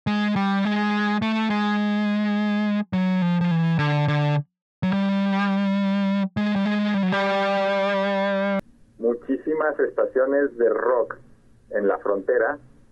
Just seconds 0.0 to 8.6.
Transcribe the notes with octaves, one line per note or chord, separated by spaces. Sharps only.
G#3
G3
G#3
A3
G#3
F#3
F3
F3
E3
D3
D3
F#3
G3
G#3
G3
G#3
G3
F#3
G3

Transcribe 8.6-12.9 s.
muchísimas estaciones de rock en la frontera,